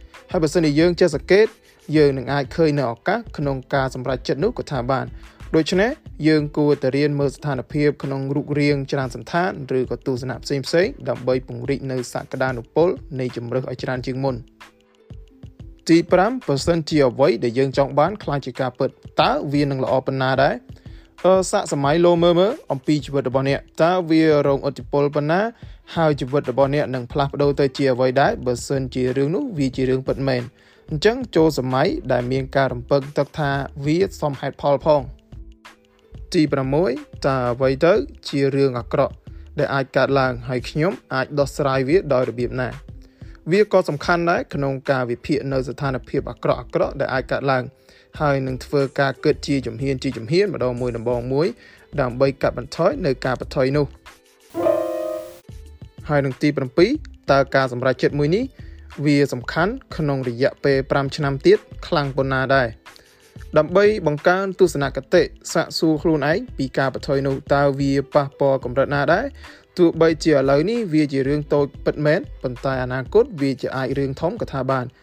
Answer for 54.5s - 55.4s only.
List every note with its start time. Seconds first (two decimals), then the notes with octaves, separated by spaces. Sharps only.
54.54 E4
54.57 F4
54.60 C5
54.63 D5
54.65 D#5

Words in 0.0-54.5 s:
ហើយបើសិនជាយើងចេះសង្កេតយើងនឹងអាចឃើញនៅឱកាសក្នុងការសម្រេចចិត្តនោះក៏ថាបានដូច្នេះយើងគួរតែរៀនមើលស្ថានភាពក្នុងរូបរាងច្រើនសន្តានឬក៏ទស្សនៈផ្សេងផ្សេងដើម្បីពង្រីកនៅសក្តានុពលនៃជំរើសឲ្យច្រើនជាងមុនទី 5%ជាអ្វីដែលយើងចង់បានខ្លាចជាការពិត តើវានឹងល្អប៉ុណ្ណាដែរសាកសម័យលោមើលមើលអំពីជីវិតរបស់អ្នកតើវារងឥទ្ធិពលប៉ុណ្ណាហើយជីវិតរបស់អ្នកនឹងផ្លាស់ប្ដូរទៅជាអ្វីដែរបើសិនជារឿងនោះវាជារឿងពិតមែនអញ្ចឹងចូលសម័យដែលមានការរំពឹងទុកថាវាសមហេតុផលផងទី 6តើអ្វីទៅ ជារឿងអាក្រក់ដែលអាចកើតឡើងហើយខ្ញុំអាចដោះស្រាយវាដោយរបៀបណាវាក៏សំខាន់ដែរក្នុងការវិភាគនៅស្ថានភាពអាក្រក់អាក្រក់ដែលអាចកើតឡើងហើយនឹងធ្វើការគិតជាជំហានជាជំហានម្ដងមួយដំបងមួយដើម្បីកាត់បន្ថយនៅការបថុយនោះ